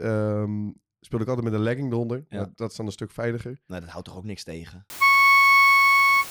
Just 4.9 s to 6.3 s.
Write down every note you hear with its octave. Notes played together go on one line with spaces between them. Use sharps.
C#6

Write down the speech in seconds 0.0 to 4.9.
ehm, speelde ik altijd met een legging eronder. Ja. Dat, dat is dan een stuk veiliger. Nee, dat houdt toch ook niks tegen?